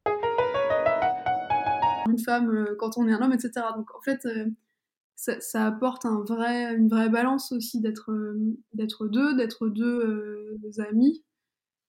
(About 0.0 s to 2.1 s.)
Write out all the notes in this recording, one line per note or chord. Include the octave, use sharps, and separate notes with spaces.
G#4
A#4
B4
C#5
D#5
E5
F#5
F#5
G#5
G#5
A#5